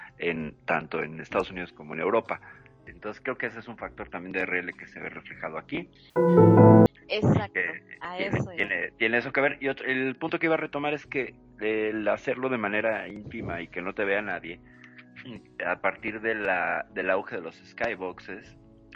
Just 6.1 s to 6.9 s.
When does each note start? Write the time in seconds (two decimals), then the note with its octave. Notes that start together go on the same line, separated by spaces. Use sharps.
6.16 F3 B4
6.37 A1 A4
6.57 A2 B4